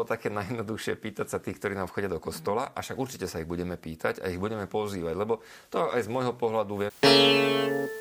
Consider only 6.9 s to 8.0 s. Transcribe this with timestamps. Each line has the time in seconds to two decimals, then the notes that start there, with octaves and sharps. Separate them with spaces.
7.03 C#3 A3 A#3